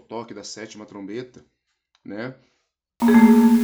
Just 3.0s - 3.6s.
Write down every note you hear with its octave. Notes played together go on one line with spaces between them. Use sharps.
A#3
G#4
A3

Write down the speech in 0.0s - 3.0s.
toque da sétima trombeta, né?